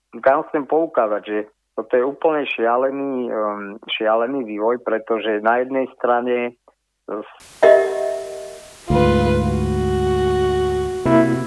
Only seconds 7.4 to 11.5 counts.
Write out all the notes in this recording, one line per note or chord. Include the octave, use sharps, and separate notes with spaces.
G4 A#4 D#5 E5 F#5
D2 G#2 F4 B4
F#4
C3 A#3 E4